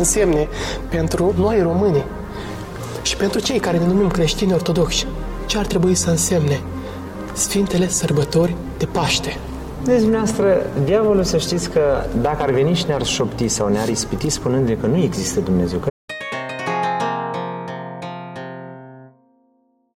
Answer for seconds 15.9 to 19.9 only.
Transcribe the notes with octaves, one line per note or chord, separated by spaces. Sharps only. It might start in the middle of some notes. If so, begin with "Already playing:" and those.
D#5
C#5
C3 C5
D#5
F#4
F3 G#4
C4
C3 A#3
F3
C3
F3
C3